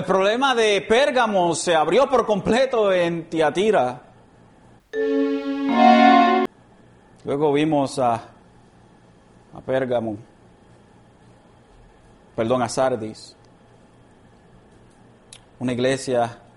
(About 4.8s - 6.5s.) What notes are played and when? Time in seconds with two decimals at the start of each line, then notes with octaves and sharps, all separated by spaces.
4.93 C#4 A4
5.69 A#3 F4 F#4 D#5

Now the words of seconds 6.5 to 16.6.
Luego vimos a, a Pérgamo, perdón, a Sardis, una iglesia